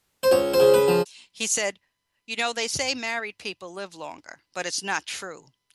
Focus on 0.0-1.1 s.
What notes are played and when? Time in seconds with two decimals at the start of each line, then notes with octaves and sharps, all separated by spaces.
0.23 C5
0.32 C#2 C#5
0.54 C5
0.60 C#3
0.74 B4
0.88 F3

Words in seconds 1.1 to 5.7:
He said, you know, they say married people live longer, but it's not true.